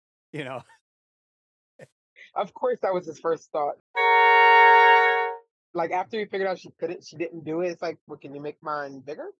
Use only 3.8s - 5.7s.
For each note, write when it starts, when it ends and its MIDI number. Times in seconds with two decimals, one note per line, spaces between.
3.97 5.33 68
3.97 5.33 70
3.97 5.33 73
3.97 5.33 78
3.97 5.33 82